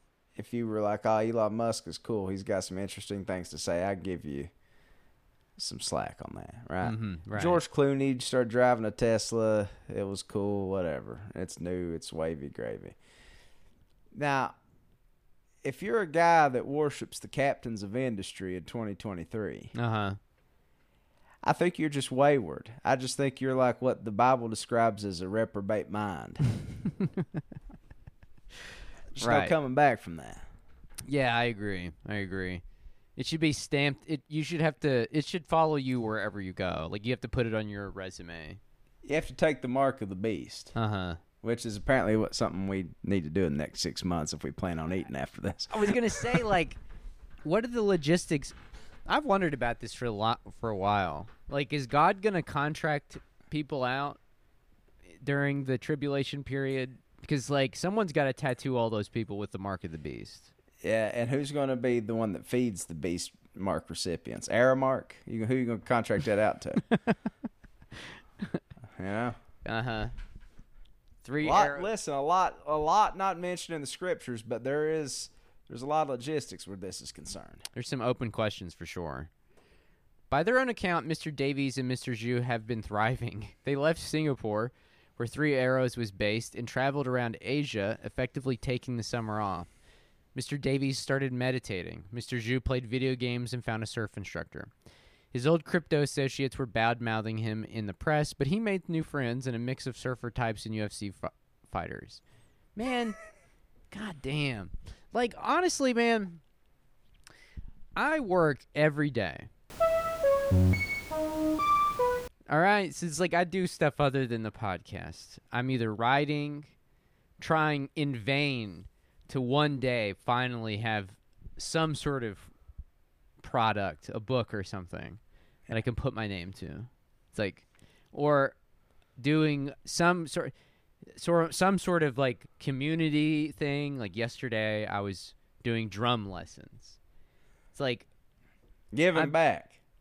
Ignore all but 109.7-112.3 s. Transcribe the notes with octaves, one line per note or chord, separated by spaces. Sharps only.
E5
C#5
F#2
C#7
D#4
D6
B4